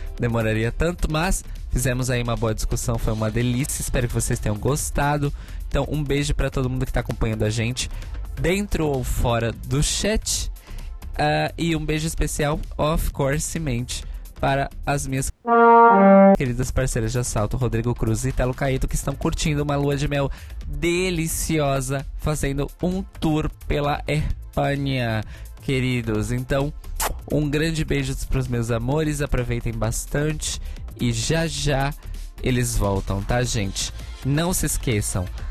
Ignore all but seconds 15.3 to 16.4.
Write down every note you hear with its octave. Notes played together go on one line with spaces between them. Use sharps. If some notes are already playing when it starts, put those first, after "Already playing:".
A#3
G3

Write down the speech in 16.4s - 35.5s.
queridas parceiras de assalto, Rodrigo Cruz e Telo Caíto, que estão curtindo uma lua de mel deliciosa, fazendo um tour pela Espanha, queridos. Então, um grande beijo para os meus amores, aproveitem bastante e já já eles voltam, tá, gente? Não se esqueçam,